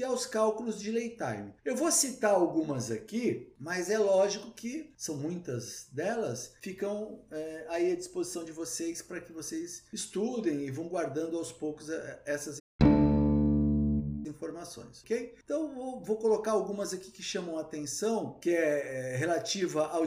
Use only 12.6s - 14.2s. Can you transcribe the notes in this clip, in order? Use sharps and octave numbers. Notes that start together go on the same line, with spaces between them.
D2 G3 D4